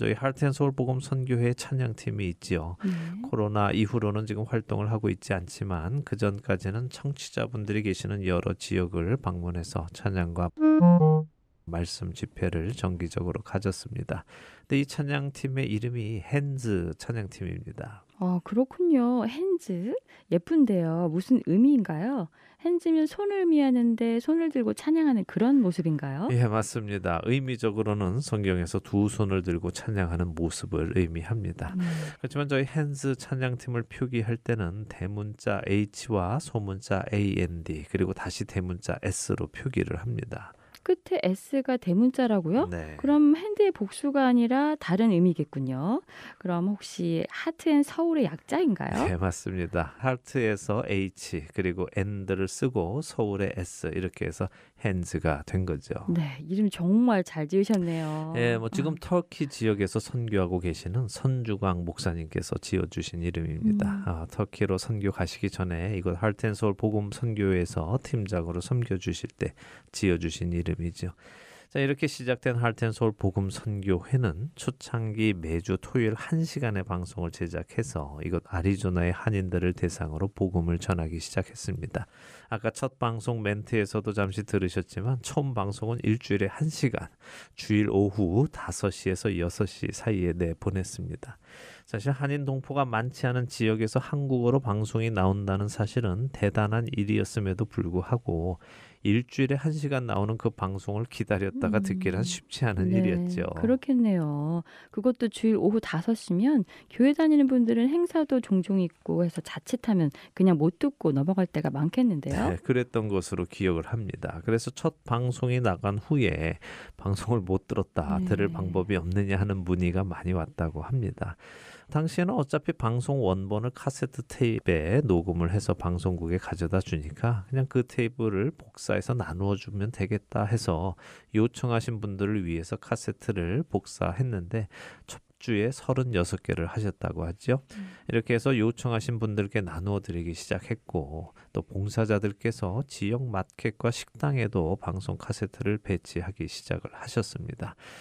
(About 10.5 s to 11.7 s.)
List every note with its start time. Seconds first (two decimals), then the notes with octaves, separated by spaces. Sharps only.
10.60 D#4
10.80 F3
11.00 D#3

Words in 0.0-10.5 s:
저희 할트앤서울 복음 선교회 찬양팀이 있지요. 네. 코로나 이후로는 지금 활동을 하고 있지 않지만 그 전까지는 청취자분들이 계시는 여러 지역을 방문해서 찬양과